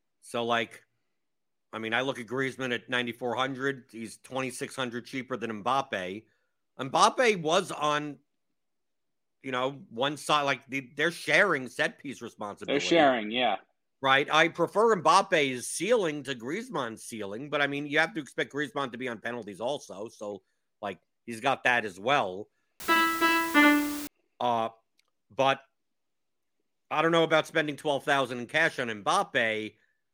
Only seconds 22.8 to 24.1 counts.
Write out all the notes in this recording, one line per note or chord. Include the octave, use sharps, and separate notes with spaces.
E4
E4
D4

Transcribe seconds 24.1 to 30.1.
Uh, but I don't know about spending 12,000 in cash on Mbappe